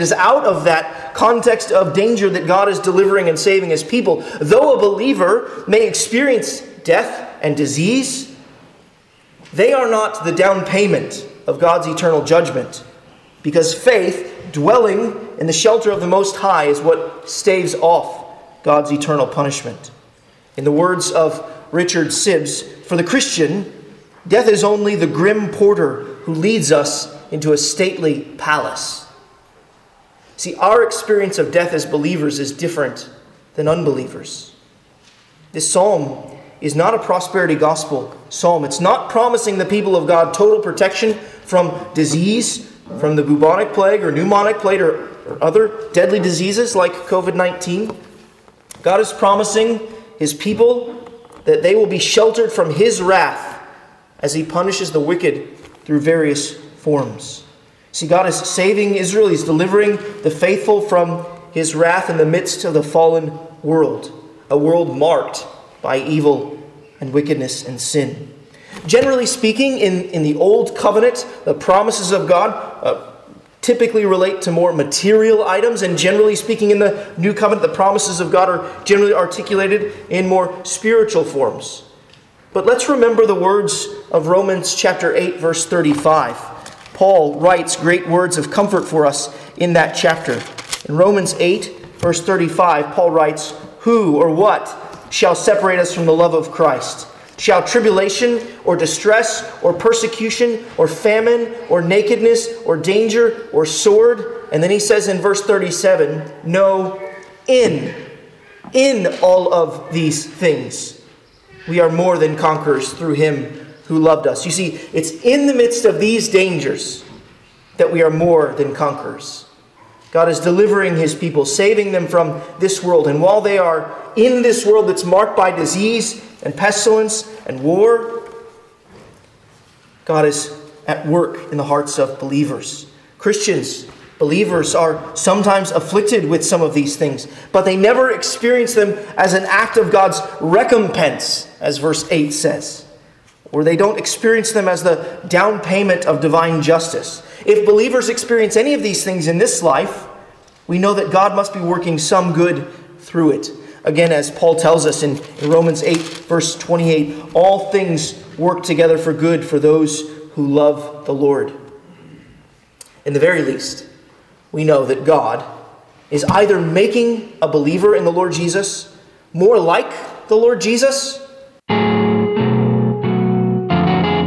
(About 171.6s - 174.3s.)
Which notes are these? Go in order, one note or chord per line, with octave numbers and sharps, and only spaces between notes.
A2 F#3 A3 G#4
B2 F#3 A3
B2 F#3 A3 F#4
F2 D3 F3 A3 F4
F#4
G#4